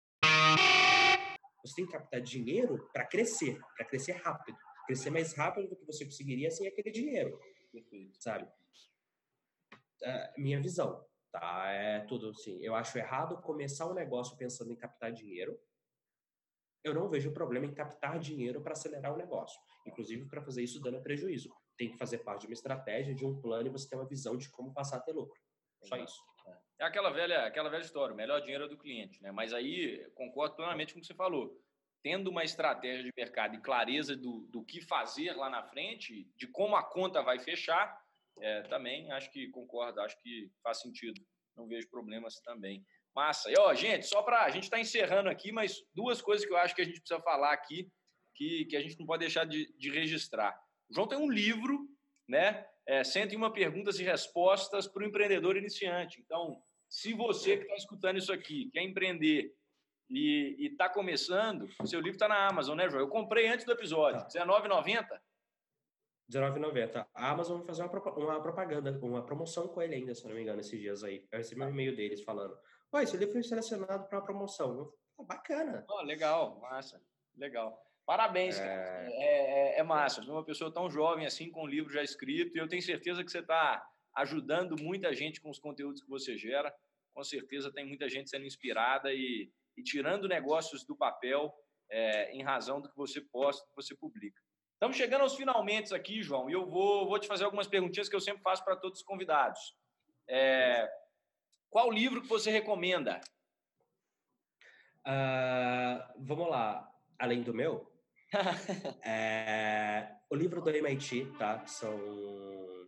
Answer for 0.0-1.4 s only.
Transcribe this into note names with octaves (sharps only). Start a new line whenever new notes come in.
D#3
F#4 G4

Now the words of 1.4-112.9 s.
Você tem que captar dinheiro para crescer, para crescer rápido. Crescer mais rápido do que você conseguiria sem aquele dinheiro. Sabe? Uh, minha visão, tá? É tudo assim. Eu acho errado começar um negócio pensando em captar dinheiro. Eu não vejo problema em captar dinheiro para acelerar o negócio. Inclusive, para fazer isso dando prejuízo tem que fazer parte de uma estratégia, de um plano e você tem uma visão de como passar a ter lucro. Só isso. É aquela velha, aquela velha história, o melhor dinheiro é do cliente, né? Mas aí concordo plenamente com o que você falou. Tendo uma estratégia de mercado e clareza do, do que fazer lá na frente, de como a conta vai fechar, é, também acho que concordo, acho que faz sentido. Não vejo problemas também. Massa. E, ó, gente, só para. A gente está encerrando aqui, mas duas coisas que eu acho que a gente precisa falar aqui, que, que a gente não pode deixar de, de registrar. O João tem um livro, né? É, 101 perguntas e respostas para o empreendedor iniciante. Então, se você que está escutando isso aqui quer empreender e está começando, seu livro está na Amazon, né, João? Eu comprei antes do episódio, R$19,90. R$19,90. A Amazon vai fazer uma, uma, propaganda, uma promoção com ele ainda, se não me engano, esses dias aí. Eu recebi um e-mail deles falando: Ó, esse livro foi selecionado para uma promoção. Eu, oh, bacana. Oh, legal, massa. Legal. Parabéns, é... É, é... é, massa. Uma pessoa tão jovem assim, com um livro já escrito, e eu tenho certeza que você está ajudando muita gente com os conteúdos que você gera. Com certeza tem muita gente sendo inspirada e, e tirando negócios do papel é, em razão do que você posta, do que você publica. Estamos chegando aos finalmente aqui, João, e eu vou, vou te fazer algumas perguntinhas que eu sempre faço para todos os convidados. É, qual livro que você recomenda? Uh, vamos lá. Além do meu? É, o livro do MIT, tá? São